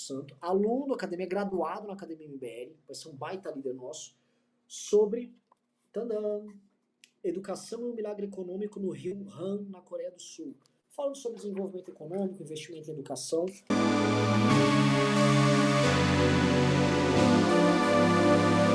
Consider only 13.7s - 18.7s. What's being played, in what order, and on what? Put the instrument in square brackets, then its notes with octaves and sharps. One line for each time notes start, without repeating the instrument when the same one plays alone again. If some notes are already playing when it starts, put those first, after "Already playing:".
Already playing: [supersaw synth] A2 G#3 B3 D4 D6
C#3 G#3 D4 C#6
D5
F2 C#3 F#3 B3 D4 B4
G#2 F3 B3 D4
D5
D5